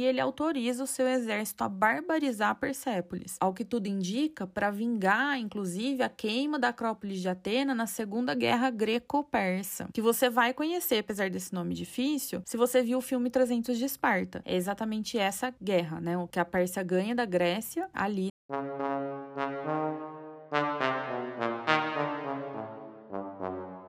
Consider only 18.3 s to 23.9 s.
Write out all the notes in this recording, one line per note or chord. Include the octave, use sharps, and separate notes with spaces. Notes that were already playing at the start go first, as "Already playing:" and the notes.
C#3
C#3
C#3
D#3
D3
C3
B2
A#2
D#3
D3
C#3
A2
G2
F#2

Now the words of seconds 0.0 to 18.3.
ele autoriza o seu exército a barbarizar Persépolis. Ao que tudo indica, para vingar, inclusive, a queima da Acrópolis de Atena na Segunda Guerra Greco-Persa, que você vai conhecer, apesar desse nome difícil, se você viu o filme 300 de Esparta. É exatamente essa guerra, né? O que a Pérsia ganha da Grécia, ali